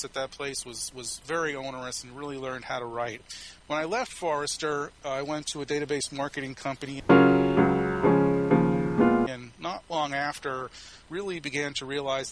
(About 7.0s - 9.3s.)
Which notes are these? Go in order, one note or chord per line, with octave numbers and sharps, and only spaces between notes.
C#3 F#3 C#4 F4 A#4
C#2 C#3 F#3
C#3 F3 G#3 C#4
D#2 C#3 F3
A#2 G#3 B3 F4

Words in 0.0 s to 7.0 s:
at that place was, was very onerous and really learned how to write. When I left Forrester, uh, I went to a database marketing company